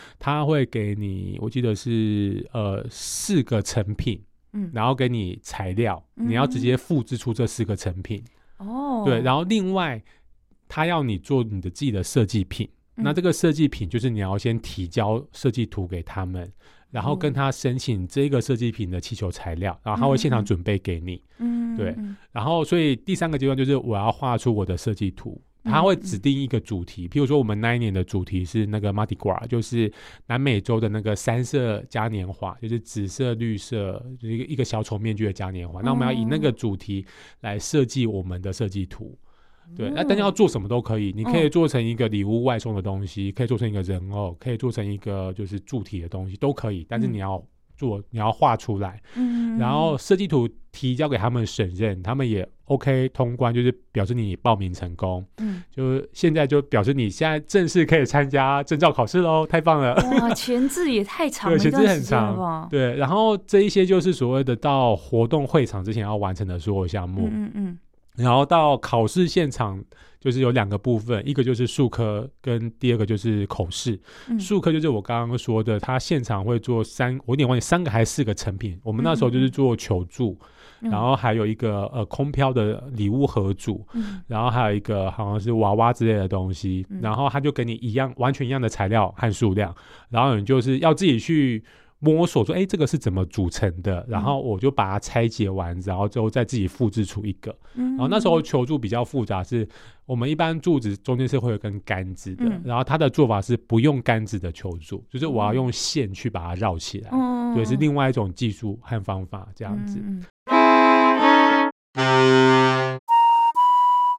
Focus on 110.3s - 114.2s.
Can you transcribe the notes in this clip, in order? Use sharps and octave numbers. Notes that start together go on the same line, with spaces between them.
C4 E4 G#4
C#4 D#4 A4
C3
A#5
B5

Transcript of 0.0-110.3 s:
他会给你，我记得是呃四个成品，嗯，然后给你材料，嗯你要直接复制出这四个成品。哦，对，然后另外他要你做你的自己的设计品。嗯那这个设计品就是你要先提交设计图给他们，然后跟他申请这个设计品的气球材料，然后他会现场准备给你。嗯，嗯对嗯然后，所以第三个阶段就是我要画出我的设计图，嗯他会指定一个主题，譬如说我们那一年的主题是那个 Mardi Gras，就是 南美洲的那个三色嘉年华，就是紫色、绿色，就是一个一个小丑面具的嘉年华。那我们要以那个主题来设计我们的设计图。对，那但是要做什么都可以，你可以做成一个礼物外送的东西，可以做成一个人偶，可以做成一个就是柱体的东西，都可以。但是你要 做，你要画出来，嗯，嗯然后设计图提交给他们审认，他们也 OK 通关，就是表示你报名成功。嗯，就现在就表示你现在正式可以参加证照考试喽，太棒了！哇，前置也太长了，前置很长？对，然后这一些就是所谓的到活动会场之前要完成的所有项目，嗯嗯然后到考试现场就是有两个部分，一个就是术科，跟第二个就是口试。嗯，术科就是我刚刚说的，他现场会做三，我有点忘记三个还是四个成品。我们那时候就是做球柱，嗯然后还有一个呃空飘的礼物盒组，嗯然后还有一个好像是娃娃之类的东西，嗯然后他就给你一样完全一样的材料和数量，然后你就是要自己去摸索说，哎，这个是怎么组成的？然后我就把它拆解完，然后之后再自己复制出一个。然后那时候求助比较复杂，是我们一般柱子中间是会有根杆子的，然后它的做法是不用杆子的求助，就是我要用线去把它绕起来。对，是另外一种技术和方法这样子。